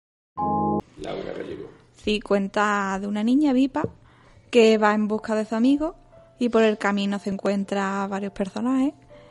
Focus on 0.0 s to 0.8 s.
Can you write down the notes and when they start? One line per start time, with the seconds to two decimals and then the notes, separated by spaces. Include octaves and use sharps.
0.37 F2 D#3 G#3 G#5 C6